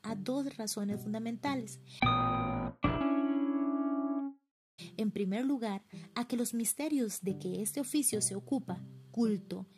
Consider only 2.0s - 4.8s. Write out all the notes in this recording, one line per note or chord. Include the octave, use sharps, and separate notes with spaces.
A1 A#2 B3 G5 D#6
F1 A#1 F3 D4 E4
C#4